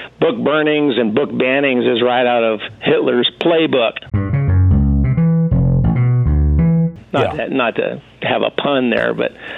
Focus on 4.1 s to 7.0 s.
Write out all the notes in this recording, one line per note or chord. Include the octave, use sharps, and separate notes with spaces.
G2
C#3
F#2
C#2
C3
E3
F1
A1
B2
D2
E3